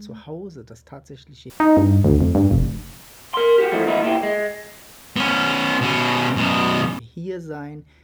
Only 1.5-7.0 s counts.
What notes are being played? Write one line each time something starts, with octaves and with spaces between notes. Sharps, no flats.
D#4
G2
D2
F2
G2
F1
A#4 C6
F#4 G4
F2 G#2 E3 F3 A3
G#2 B2 E3 B3 D#4 E4
A#2 E4 G4
G#3
B3 C#4
B2 C#4
F#2 B2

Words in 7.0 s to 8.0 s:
Hiersein